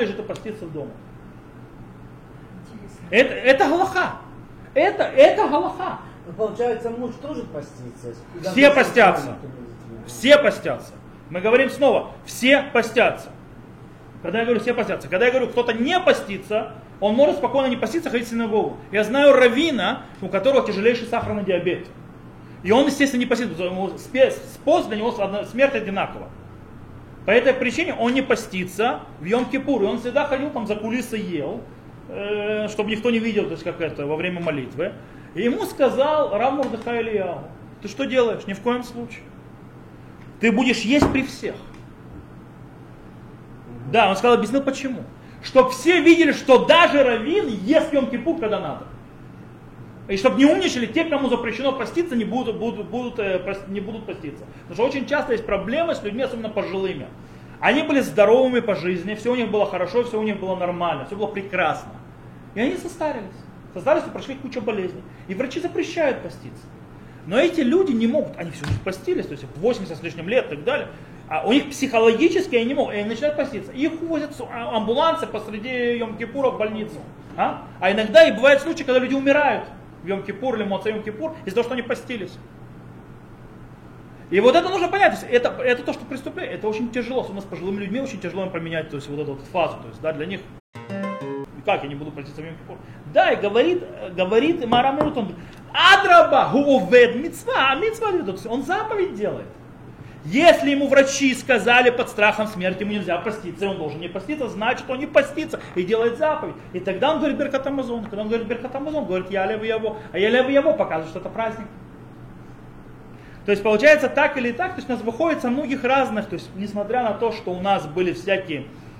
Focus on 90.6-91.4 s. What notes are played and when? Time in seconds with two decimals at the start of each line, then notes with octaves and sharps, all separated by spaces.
90.75 A#2
90.90 G3
91.03 C5
91.21 C#3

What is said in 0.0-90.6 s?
лежит и постится дома. Это, это галаха. Это, это галаха. Получается, муж тоже постится. Все постятся. маленькими. Все постятся. Мы говорим снова, все постятся. Когда я говорю все постятся, когда я говорю кто-то не постится, Он может спокойно не поститься, ходить в синагогу. Я знаю равина, у которого тяжелейший сахарный диабет. И он, естественно, не постится, потому для него смерть одинакова. По этой причине он не постится в Йом-Кипур. И он всегда ходил там за кулисы ел, э, чтобы никто не видел, то есть как это, во время молитвы. И ему сказал Рав Мурдыхай Ильяу, ты что делаешь? Ни в коем случае. Ты будешь есть при всех. Да, он сказал, объяснил почему. Чтобы все видели, что даже Равин ест Йом-Кипур, когда надо. И чтобы не умничали, те, кому запрещено поститься, не будут, будут, будут, э, не будут поститься. Потому что очень часто есть проблемы с людьми, особенно пожилыми. Они были здоровыми по жизни, все у них было хорошо, все у них было нормально, все было прекрасно. И они состарились. Состарились и прошли кучу болезней. И врачи запрещают поститься. Но эти люди не могут, они всю жизнь постились, то есть 80 с лишним лет и так далее. А у них психологически они не могут, и они начинают поститься. Их увозят с а- амбулансы посреди Йом-Кипура в больницу. А? а иногда и бывают случаи, когда люди умирают в Йом-Кипур или Моца Йом-Кипур из-за того, что они постились. И вот это нужно понять, то есть это, это то, что преступление, это очень тяжело, особенно с пожилыми людьми очень тяжело им поменять то есть, вот эту вот фазу, то есть, да, для них,